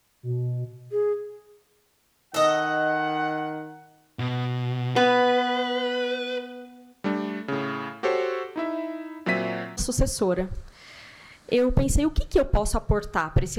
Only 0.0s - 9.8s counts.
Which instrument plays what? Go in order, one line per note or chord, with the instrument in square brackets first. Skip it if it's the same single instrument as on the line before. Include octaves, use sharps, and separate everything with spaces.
[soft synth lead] B2
[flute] G#4
[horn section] D#3 F#5 [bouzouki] A4 D#5
[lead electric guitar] B2
[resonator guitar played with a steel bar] B3 [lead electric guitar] B4
[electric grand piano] G3 A3 D4
A2 C#3
F#4 G4 A4 C5 C#5
D#4 E4 E5
A#2 F#3 C4 E5 B6 D#7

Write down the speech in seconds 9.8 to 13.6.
sucessora. Eu pensei, o que, que eu posso aportar para esse